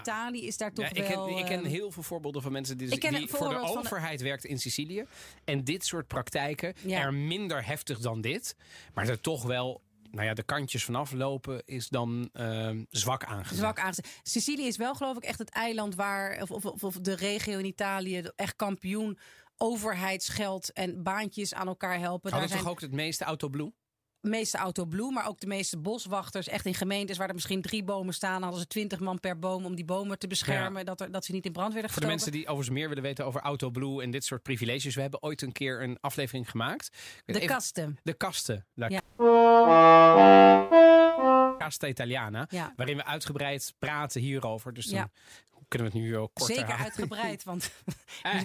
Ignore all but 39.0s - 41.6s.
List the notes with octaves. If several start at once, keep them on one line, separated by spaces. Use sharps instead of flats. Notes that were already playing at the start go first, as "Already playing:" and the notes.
A#3
E3
G2
E4
C4